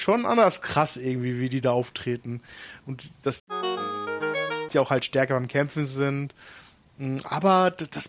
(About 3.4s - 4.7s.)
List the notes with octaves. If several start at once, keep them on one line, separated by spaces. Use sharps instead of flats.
F#3 G#4
A#3 F#4
G#2 G#4
G#2
G#3 A#4
D#3 A#4
D#3 C#5
D#3 A#4